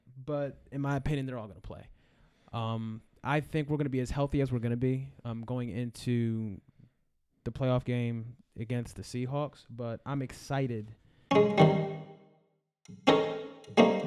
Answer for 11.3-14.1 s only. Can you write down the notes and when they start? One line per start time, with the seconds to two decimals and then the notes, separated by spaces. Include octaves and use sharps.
11.31 G#3 C#4
11.58 C3 D#3 G3
13.07 C4 C#4 D#4 A4 A#4 C#5
13.78 G3 A3 A#3 C4 D#4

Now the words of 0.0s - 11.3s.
but in my opinion, they're all going to play. Um, I think we're going to be as healthy as we're going to be um, going into the playoff game against the Seahawks. But I'm excited